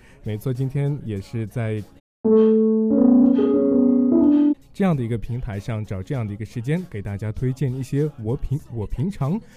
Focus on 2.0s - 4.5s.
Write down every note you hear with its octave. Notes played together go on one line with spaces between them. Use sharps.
A3
C#4
B3
C#4
G#4
C#4
B3
E4
D4